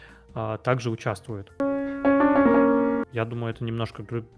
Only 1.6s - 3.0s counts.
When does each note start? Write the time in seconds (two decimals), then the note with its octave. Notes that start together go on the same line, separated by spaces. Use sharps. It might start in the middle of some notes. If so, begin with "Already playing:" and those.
Already playing: C#4
2.05 C#4
2.20 D4
2.36 C#4
2.45 A#3
2.54 C#4